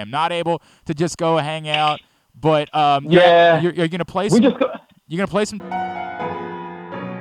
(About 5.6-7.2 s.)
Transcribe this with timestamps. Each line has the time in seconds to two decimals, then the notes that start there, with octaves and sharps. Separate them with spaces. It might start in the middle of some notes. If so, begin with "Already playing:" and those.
Already playing: F#2 F3 B3
5.71 F#5 A#5
5.95 F5 G#5
6.19 F2 F3 B3 G#4 B4
6.92 B2 F#3 C#4